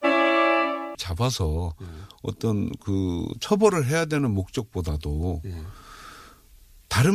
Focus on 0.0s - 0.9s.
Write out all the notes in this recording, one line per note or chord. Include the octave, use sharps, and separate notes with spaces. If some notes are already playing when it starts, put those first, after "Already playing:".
C#4 E4 D5